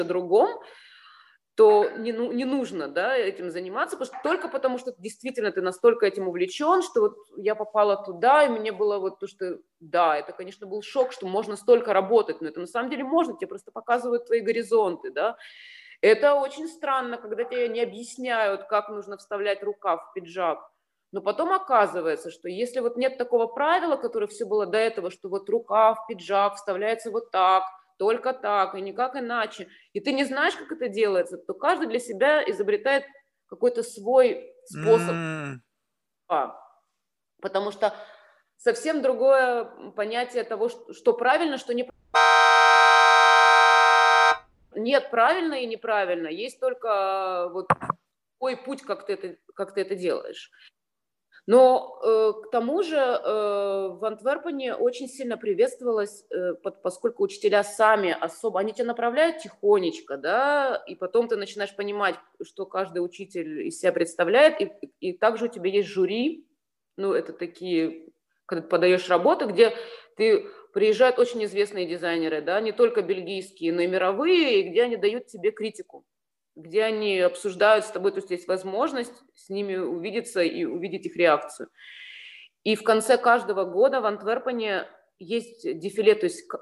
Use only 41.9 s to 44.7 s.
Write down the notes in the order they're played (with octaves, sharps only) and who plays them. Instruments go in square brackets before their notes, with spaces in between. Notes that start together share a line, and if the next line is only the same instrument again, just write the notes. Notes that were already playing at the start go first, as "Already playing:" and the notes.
[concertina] A#4 E5 F#5 G5 C6 D#6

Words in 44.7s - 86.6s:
нет правильно и неправильно. Есть только вот какой путь, как ты это, как ты это делаешь. Но э, к тому же э, в Антверпене очень сильно приветствовалось, э, под, поскольку учителя сами особо, они тебя направляют тихонечко, да, и потом ты начинаешь понимать, что каждый учитель из себя представляет, и, и также у тебя есть жюри, ну, это такие, когда ты подаешь работы, где ты приезжают очень известные дизайнеры, да, не только бельгийские, но и мировые, и где они дают тебе критику где они обсуждают с тобой, то есть есть возможность с ними увидеться и увидеть их реакцию. И в конце каждого года в Антверпене есть дефиле, то есть